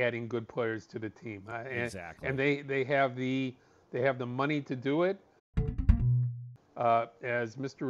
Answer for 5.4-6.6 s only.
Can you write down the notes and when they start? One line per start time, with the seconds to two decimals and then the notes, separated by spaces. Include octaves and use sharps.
5.57 D3
5.68 B3
5.78 C4
5.89 A#3
5.99 B2